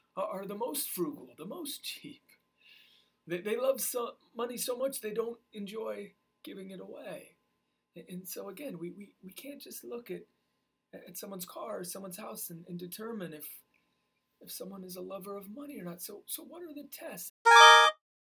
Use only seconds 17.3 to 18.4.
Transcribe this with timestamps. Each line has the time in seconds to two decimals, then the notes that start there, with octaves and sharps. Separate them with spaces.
17.46 A#4
17.51 G#5
17.56 D6
17.60 D#5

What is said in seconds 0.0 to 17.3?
are the most frugal, the most cheap. They, they love so, money so much they don't enjoy giving it away. And so again, we, we, we can't just look at, at someone's car or someone's house and, and determine if if someone is a lover of money or not. So so what are the tests?